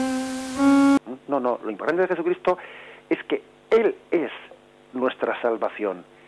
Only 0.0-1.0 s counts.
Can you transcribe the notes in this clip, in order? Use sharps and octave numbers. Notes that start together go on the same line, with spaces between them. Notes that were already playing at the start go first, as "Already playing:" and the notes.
Already playing: C4
C#4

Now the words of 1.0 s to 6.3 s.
No, no, lo importante de Jesucristo es que Él es nuestra salvación.